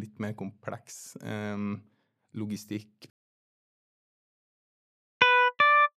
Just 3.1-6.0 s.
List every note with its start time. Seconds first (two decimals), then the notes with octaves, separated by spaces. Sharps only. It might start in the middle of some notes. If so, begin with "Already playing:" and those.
5.22 B4
5.60 D5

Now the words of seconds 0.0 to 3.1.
litt mer kompleks eh, logistikk,